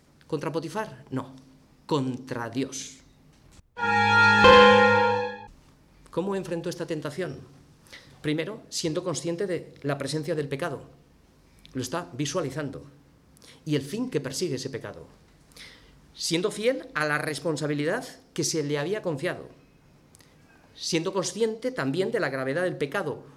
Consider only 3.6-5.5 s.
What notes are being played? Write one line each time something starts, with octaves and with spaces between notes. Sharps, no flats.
G#2 A#4 G#5 A5
B4 C5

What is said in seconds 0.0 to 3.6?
contra Potifar? No, contra Dios.